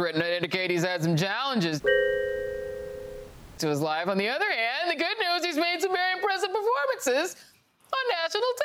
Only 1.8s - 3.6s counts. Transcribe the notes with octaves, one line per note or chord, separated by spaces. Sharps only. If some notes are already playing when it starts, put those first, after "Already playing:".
G#4 B4 C5 G6 A#6 F#7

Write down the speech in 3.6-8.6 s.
to his life. On the other hand, the good news, he's made some very impressive performances on national